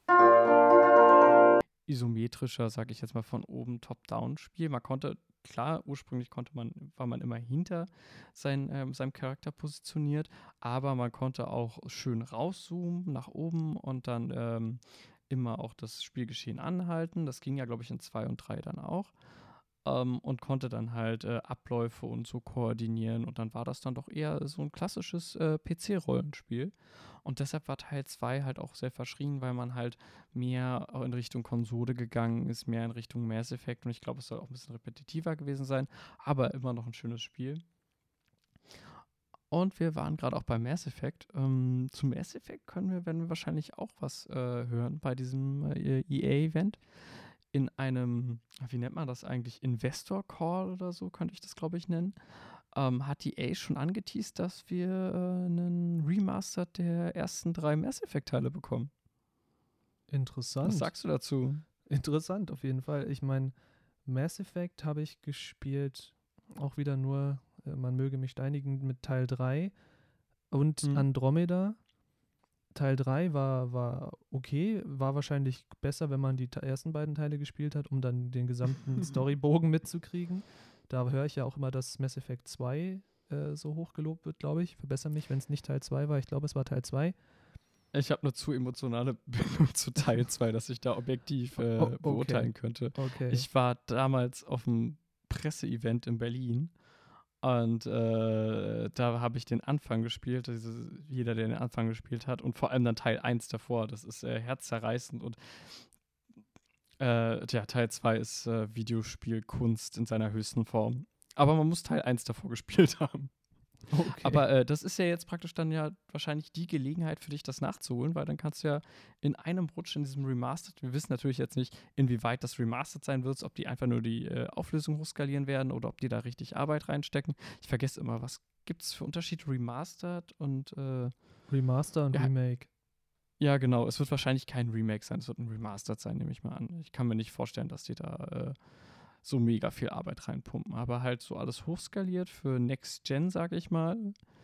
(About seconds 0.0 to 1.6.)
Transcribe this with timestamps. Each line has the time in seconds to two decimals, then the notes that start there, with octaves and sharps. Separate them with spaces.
0.08 F4
0.19 A#2 G4
0.45 A#3 D4
0.70 A#2 F4
0.83 F4
0.96 A#3 D4 A#4
1.09 C5
1.21 C3 A#4